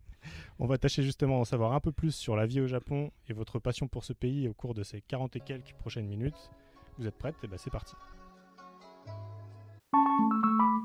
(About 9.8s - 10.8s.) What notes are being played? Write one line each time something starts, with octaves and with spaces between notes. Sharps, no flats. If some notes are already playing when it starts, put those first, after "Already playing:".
C#4 A5 C#6
A5 C#6
A3
C#6 E6
A3 C#6 E6
B5 D6